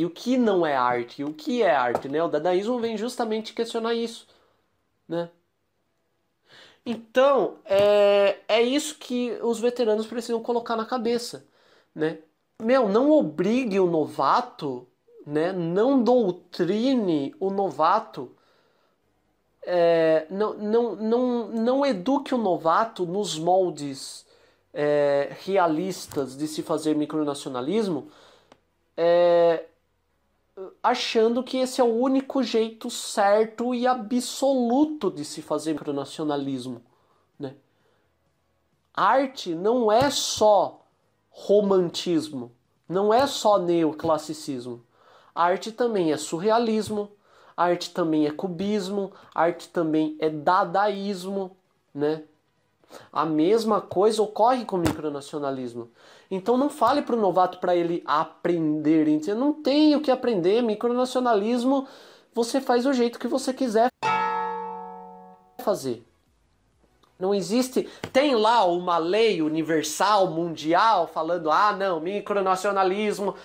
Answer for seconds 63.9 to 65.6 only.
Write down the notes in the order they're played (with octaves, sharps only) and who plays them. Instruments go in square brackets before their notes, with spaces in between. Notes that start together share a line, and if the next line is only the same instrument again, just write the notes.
[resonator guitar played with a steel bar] F#3 A#4 A5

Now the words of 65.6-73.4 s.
fazer. Não existe. Tem lá uma lei universal, mundial, falando: ah, não, micronacionalismo